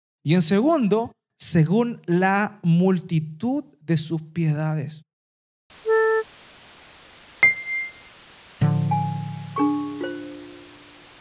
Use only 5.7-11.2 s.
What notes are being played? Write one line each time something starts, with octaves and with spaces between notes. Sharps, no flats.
A4
C7
A2 D3 F3
G#5
D4 G#4 C#6
F4 C5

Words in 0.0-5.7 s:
y en segundo, según la multitud de sus piedades.